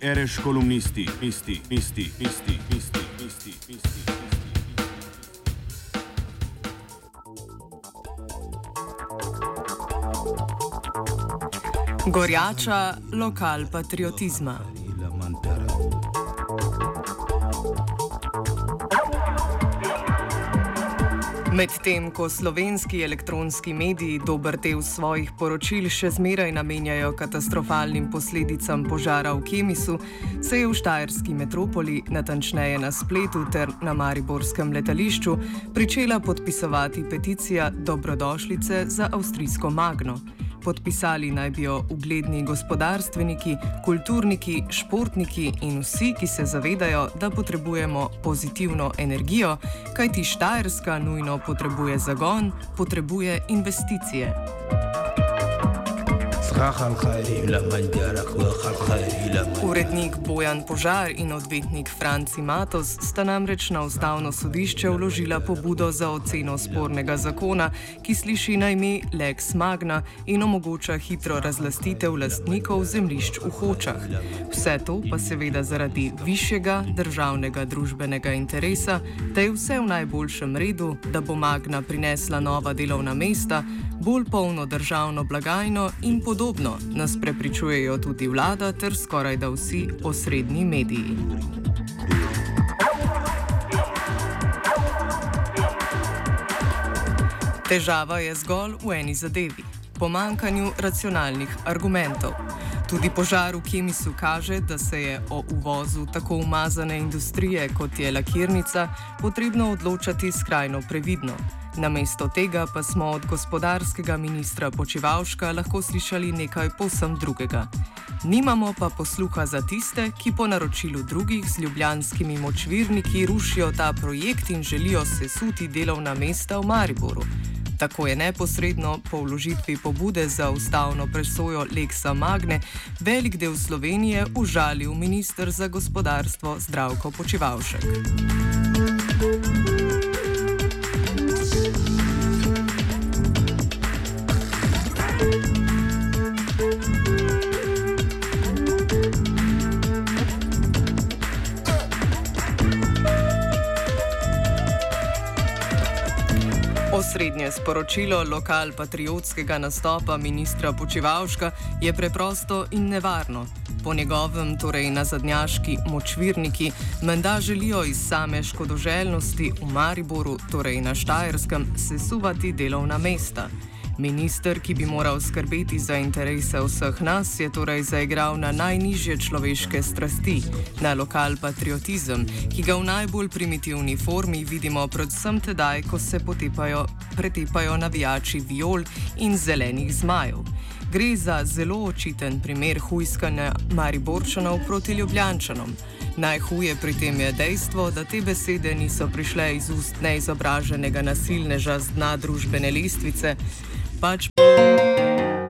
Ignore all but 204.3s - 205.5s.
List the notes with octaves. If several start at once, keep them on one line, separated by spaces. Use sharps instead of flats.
F#3 C5
A#3
A#3
D#3
F#2